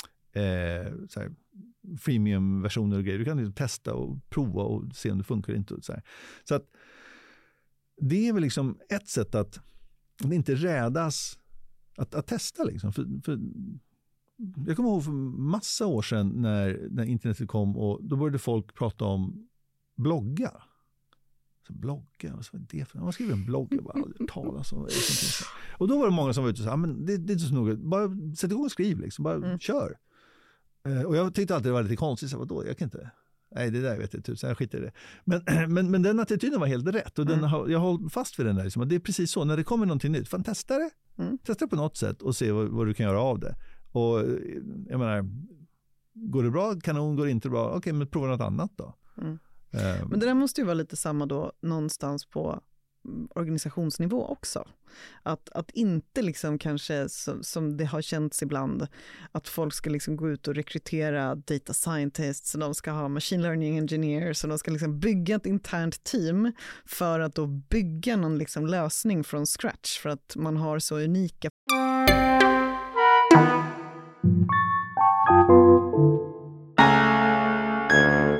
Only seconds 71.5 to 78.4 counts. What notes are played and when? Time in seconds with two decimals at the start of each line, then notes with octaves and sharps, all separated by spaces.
71.69 C4 D6
72.07 G1 D5 C7
72.40 G4
72.96 A#4 F#5 B5
73.31 D#3 B3 E4
74.24 G2 A#2 F3
74.49 C#6 A6
74.97 G5 A5 C#6
75.26 F#2 F4 G5 A5 D#6 G#6
75.48 F#2 B3 F4 B4 C6
75.93 D3 E4 A4
76.78 C#2 A3 G#5 A#5
77.90 D2 G#6